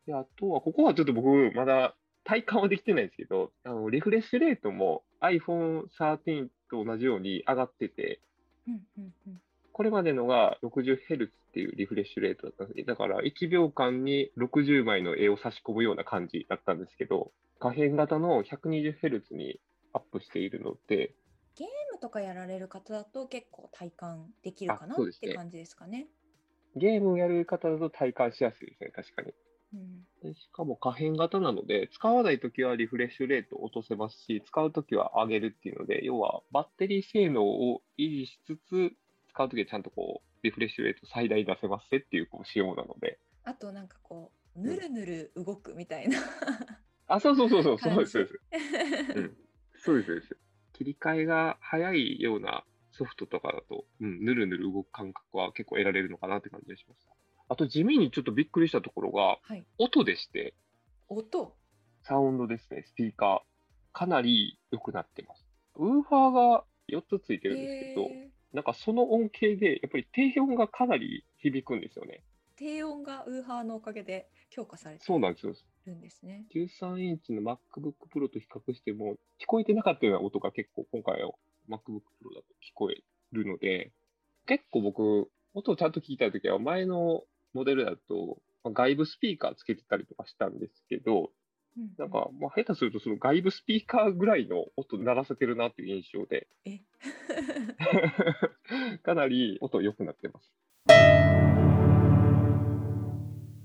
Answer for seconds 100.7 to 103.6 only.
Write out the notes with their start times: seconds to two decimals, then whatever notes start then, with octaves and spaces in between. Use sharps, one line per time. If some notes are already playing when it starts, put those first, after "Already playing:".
100.89 F#2 A2 D3 D#5 E5